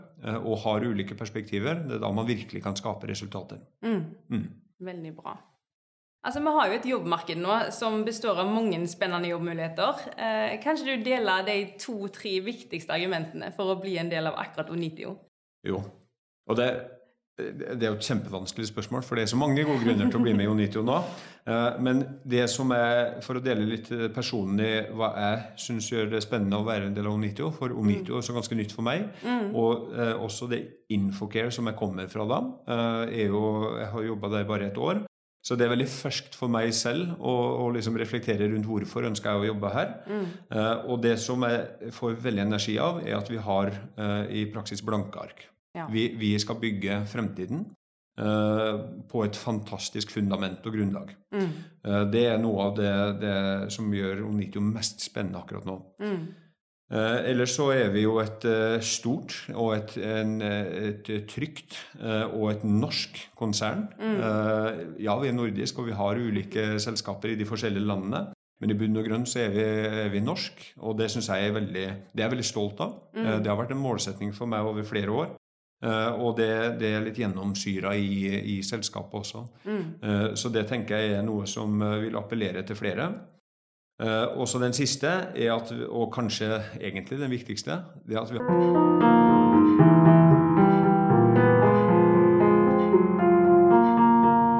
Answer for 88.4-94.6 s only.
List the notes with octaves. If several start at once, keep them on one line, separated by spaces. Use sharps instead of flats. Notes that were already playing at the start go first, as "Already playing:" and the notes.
Already playing: B3
F3
D#4
A#3
G#2
G#2
E3
E3
E3
G3
G3
A#2
B3
G#3
F3
F3
G#3
C4
F#3
F4
F4
A#3
A#3
A#3